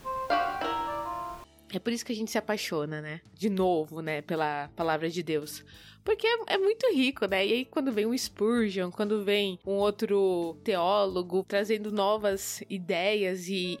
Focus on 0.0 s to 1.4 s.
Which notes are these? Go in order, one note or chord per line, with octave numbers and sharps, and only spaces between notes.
C5
F#4 G4 F5 G5
E4 A#4
D5
F4